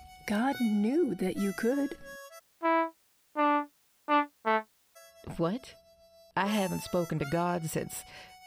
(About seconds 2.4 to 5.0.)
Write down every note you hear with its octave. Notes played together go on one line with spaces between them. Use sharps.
E4
D4
D4
A3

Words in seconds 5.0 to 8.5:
What? I haven't spoken to God since